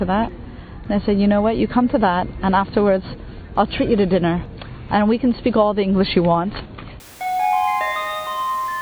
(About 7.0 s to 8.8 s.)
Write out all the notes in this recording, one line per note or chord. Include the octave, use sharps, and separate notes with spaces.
F#5
G#5
C6
C7
D#5
D#6
C6
A6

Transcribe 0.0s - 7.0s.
that. And I said, you know what, you come to that, and afterwards I'll treat you to dinner, and we can speak all the English you want.